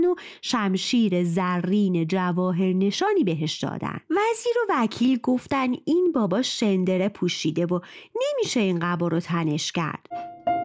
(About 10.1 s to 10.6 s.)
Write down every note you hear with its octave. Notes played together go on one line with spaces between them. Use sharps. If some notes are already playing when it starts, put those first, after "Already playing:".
Already playing: F5
F5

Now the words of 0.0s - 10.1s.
و شمشیر زرین جواهر نشانی بهش دادن. وزیر و وکیل گفتن این بابا شندره پوشیده و نمیشه این قبا رو تنش کرد.